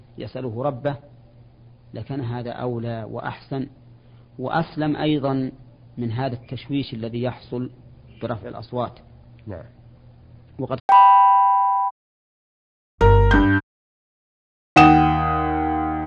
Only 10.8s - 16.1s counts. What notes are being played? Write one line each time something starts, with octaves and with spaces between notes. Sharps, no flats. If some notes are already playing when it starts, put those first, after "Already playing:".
G5 B5
G1 A#4
G2 G6
D#2 F#5 G5 D#6 E7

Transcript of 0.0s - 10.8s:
يسأله ربه لكان هذا أولى وأحسن وأسلم أيضا من هذا التشويش الذي يحصل برفع الأصوات. نعم. وقد